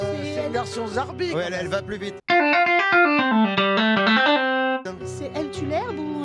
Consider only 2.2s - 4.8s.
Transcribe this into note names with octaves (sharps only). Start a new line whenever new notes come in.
F4
D4
F4
F4
G4
F4
D4
C4
A3
G3
G3
A3
G3
A3
C4
D4
C4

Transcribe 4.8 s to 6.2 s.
hein. c'est Elle, tu l'herbe ou.